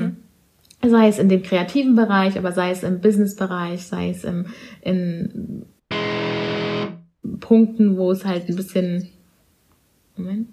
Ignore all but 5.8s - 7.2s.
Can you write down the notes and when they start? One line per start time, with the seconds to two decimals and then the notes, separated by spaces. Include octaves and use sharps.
5.92 E3 G#3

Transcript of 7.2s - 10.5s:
Punkten, wo es halt ein bisschen Moment,